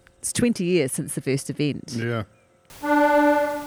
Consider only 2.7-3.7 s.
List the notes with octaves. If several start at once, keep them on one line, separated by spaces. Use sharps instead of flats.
D4